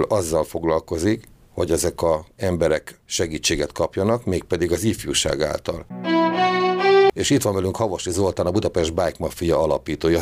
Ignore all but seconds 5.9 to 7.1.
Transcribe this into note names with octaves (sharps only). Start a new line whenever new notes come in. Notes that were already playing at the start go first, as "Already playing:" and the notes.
Already playing: B2 F#3
E4
F#4
G4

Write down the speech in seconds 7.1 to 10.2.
És itt van velünk Havasi Zoltán, a Budapest Bike Mafia alapítója.